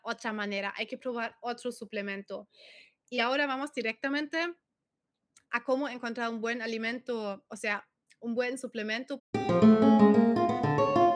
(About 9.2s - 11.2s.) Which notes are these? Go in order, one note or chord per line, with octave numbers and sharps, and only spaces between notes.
G4
F3
A3
C#4
G#3
A#3
F4
B3
D3
C#5
F4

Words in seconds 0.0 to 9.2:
otra manera, hay que probar otro suplemento. Y ahora vamos directamente a cómo encontrar un buen alimento, o sea, un buen suplemento